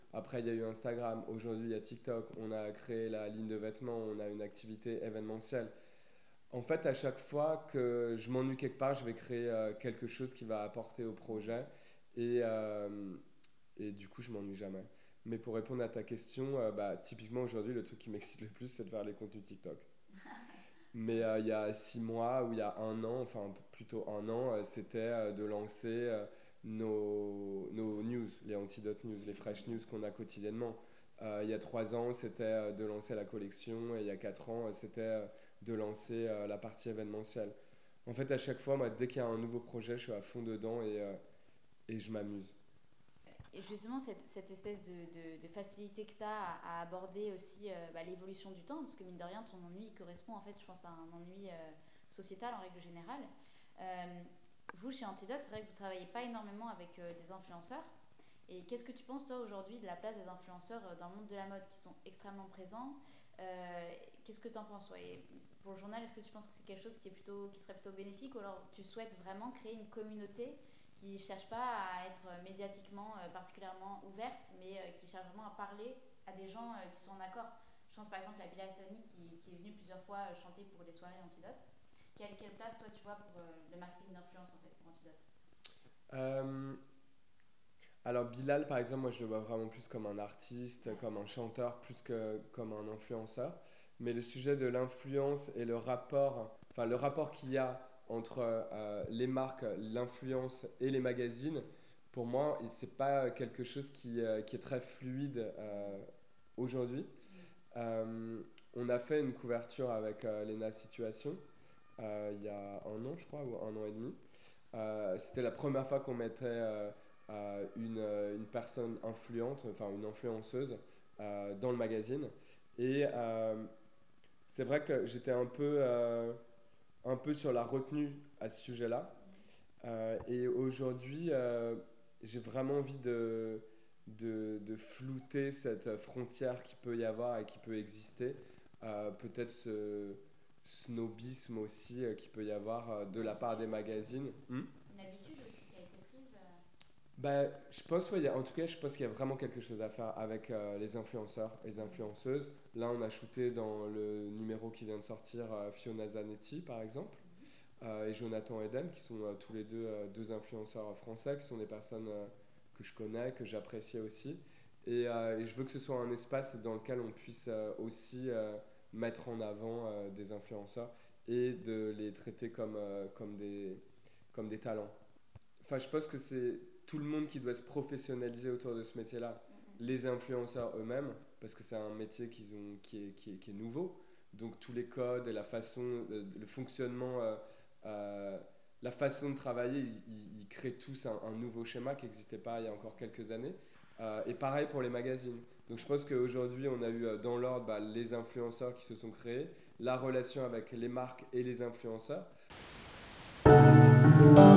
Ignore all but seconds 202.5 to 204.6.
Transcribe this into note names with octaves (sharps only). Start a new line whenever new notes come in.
B1 A#2 C#3 D#4 A4 F#5
D#3
D4 A4
G2 D3 G3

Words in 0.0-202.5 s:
Après, il y a eu Instagram. Aujourd'hui, il y a TikTok. On a créé la ligne de vêtements. On a une activité événementielle. En fait, à chaque fois que je m'ennuie quelque part, je vais créer euh, quelque chose qui va apporter au projet. Et, euh, et du coup, je m'ennuie jamais. Mais pour répondre à ta question, euh, bah, typiquement aujourd'hui, le truc qui m'excite le plus, c'est de faire les contenus TikTok. Mais il y a six mois ou il y a un an, enfin plutôt un an, c'était de lancer nos, nos news, les Antidote News, les fresh news qu'on a quotidiennement. Euh, il y a trois ans, c'était euh, de lancer la collection et il y a quatre ans, c'était euh, de lancer la partie événementielle. En fait, à chaque fois, moi, dès qu'il y a un nouveau projet, je suis à fond dedans et, et je m'amuse. Et justement, cette, cette espèce de, de, facilité que tu as à, aborder aussi bah, l'évolution du temps, parce que mine de rien, ton ennui correspond en fait, je pense, à un ennui sociétal en règle générale. Vous, chez Antidote, c'est vrai que vous ne travaillez pas énormément avec euh, des influenceurs. Et qu'est-ce que tu penses, toi, aujourd'hui, de la place des influenceurs euh, dans le monde de la mode qui sont extrêmement présents? Euh, Qu'est-ce que tu en penses Pour le journal, est-ce que tu penses que c'est quelque chose qui, est plutôt, qui serait plutôt bénéfique? Ou alors tu souhaites vraiment créer une communauté qui ne cherche pas à être médiatiquement particulièrement ouverte, mais qui cherche vraiment à parler à des gens qui sont en accord Je pense par exemple à Bila Hassani qui, qui est venue plusieurs fois chanter pour les soirées Antidote. Quelle, place, toi, tu vois, pour euh, le marketing d'influence, en fait, pour Antidote? Euh, Alors, Bilal, par exemple, moi, je le vois vraiment plus comme un artiste, comme un chanteur, plus que comme un influenceur. Mais le sujet de l'influence et le rapport, enfin, le rapport qu'il y a entre euh, les marques, l'influence et les magazines, pour moi, c'est pas quelque chose qui, qui, est très fluide aujourd'hui. Mm. on a fait une couverture avec Lena Situation euh, il y a un an, je crois, ou un an et demi. Euh, c'était la première fois qu'on mettait euh, une, une, personne influente, enfin une influenceuse, dans le magazine. Et c'est vrai que j'étais un peu, un peu sur la retenue à ce sujet-là. et aujourd'hui, j'ai vraiment envie de, de, flouter cette frontière qui peut y avoir et qui peut exister. Peut-être ce, snobisme aussi euh, qui peut y avoir euh, de la part des magazines. Hmm qui a été prise euh. Bah, je pense, ouais, en tout cas, je pense qu'il y a vraiment quelque chose à faire avec les influenceurs et les influenceuses. Là, on a shooté dans le numéro qui vient de sortir Fiona Zanetti, par exemple, et Jonathan Eden, qui sont tous les deux deux influenceurs français, qui sont des personnes que je connais, que j'apprécie aussi. Et, et, je veux que ce soit un espace dans lequel on puisse aussi mettre en avant euh, des influenceurs et de les traiter comme, euh, comme, des, comme des talents. Enfin, je pense que c'est tout le monde qui doit se professionnaliser autour de ce métier-là. Les influenceurs eux-mêmes, parce que c'est un métier qui, est, nouveau. Donc tous les codes et la façon, euh, le fonctionnement, la façon de travailler, ils, créent tous un, nouveau schéma qui n'existait pas il y a encore quelques années. et pareil pour les magazines. Donc je pense qu'aujourd'hui, on a eu euh, dans l'ordre bah, les influenceurs qui se sont créés, la relation avec les marques et les influenceurs,